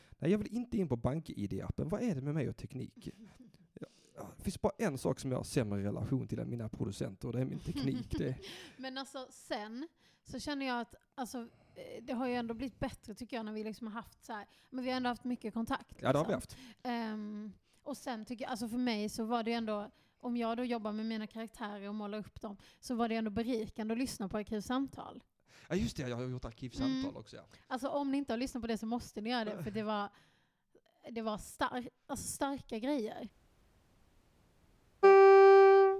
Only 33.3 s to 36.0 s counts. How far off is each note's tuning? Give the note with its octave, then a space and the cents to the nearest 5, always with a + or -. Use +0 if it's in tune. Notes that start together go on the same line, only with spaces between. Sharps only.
G4 -10